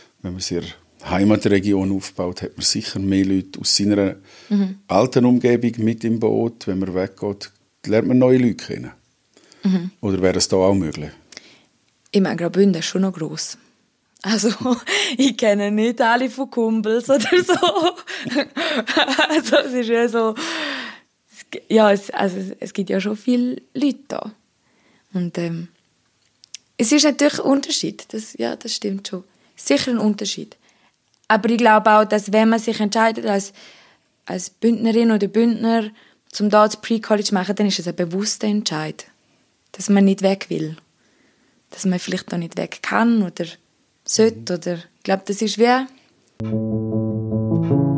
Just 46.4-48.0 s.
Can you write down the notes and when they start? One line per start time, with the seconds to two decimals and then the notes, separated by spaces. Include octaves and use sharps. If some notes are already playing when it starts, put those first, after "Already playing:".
Already playing: A2
46.52 A2
46.72 A2
46.92 A2
47.11 A2
47.31 A2
47.51 E3
47.70 C#3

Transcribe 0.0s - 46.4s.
Wenn man der Heimatregion aufbaut, hat man sicher mehr Leute aus seiner mhm. alten Umgebung mit im Boot. Wenn man weggeht, lernt man neue Leute kennen. Mhm. Oder wäre es da auch möglich? Ich meine, Graubünden ist schon noch gross. Also, ich kenne nicht alle von Kumpels oder so. also, es ist ja so, ja, es, also, es gibt ja schon viele Leute da. Und, ähm, es ist natürlich ein Unterschied. Das, ja, das stimmt schon. Sicher ein Unterschied. Aber ich glaube auch, dass wenn man sich entscheidet als, als Bündnerin oder Bündner, zum da das Pre-College zu machen, dann ist es ein bewusster Entscheid. Dass man nicht weg will. Dass man vielleicht auch nicht weg kann oder sollte. Mhm. Oder, ich glaube, das ist wie,